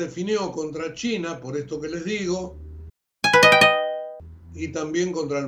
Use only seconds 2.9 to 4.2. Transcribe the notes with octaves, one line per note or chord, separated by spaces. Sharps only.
G#5
B4
D#5
G5
D#5